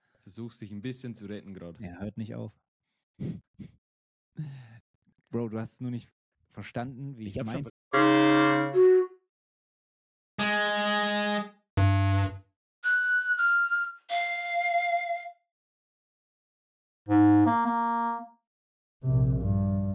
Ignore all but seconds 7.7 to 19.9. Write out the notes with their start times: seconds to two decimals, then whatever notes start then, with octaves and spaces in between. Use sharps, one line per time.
7.94 C#3 D#4 C5 D6
8.74 F#4
10.39 G#3
11.77 G2
12.84 F#6
13.38 F6
14.10 F5
17.08 G#2
17.46 A#3
17.66 A#3
19.03 A#1 C3
19.39 G2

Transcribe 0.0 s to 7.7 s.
Versuchst dich ein bisschen zu retten gerade. Er hört nicht auf. Bro, du hast nur nicht verstanden, wie ich, Ich habe schon meinte.